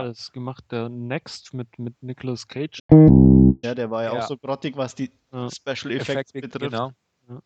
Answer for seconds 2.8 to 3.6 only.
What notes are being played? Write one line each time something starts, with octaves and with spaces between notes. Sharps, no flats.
D#3
C2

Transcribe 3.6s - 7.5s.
Ja, der war ja, ja. auch so grottig, was die ja. Special Effects Effekt, betrifft. Genau.